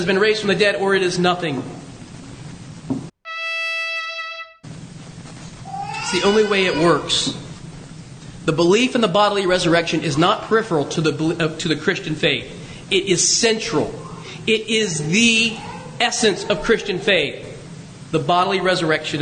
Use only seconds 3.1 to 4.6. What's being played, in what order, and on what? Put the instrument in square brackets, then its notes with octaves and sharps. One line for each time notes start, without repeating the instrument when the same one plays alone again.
[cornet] E5